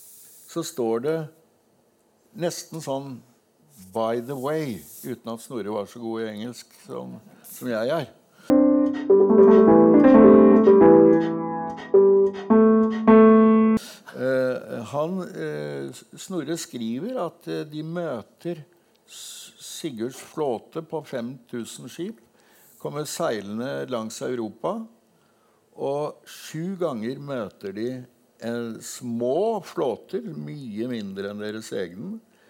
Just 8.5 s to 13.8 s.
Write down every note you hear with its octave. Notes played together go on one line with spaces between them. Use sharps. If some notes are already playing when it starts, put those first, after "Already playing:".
Already playing: C4 D4
G3
G3
A3
G3
A3
G3
E3
D4
C4
A3
G3
A3
G3
E3
G3
A3
A3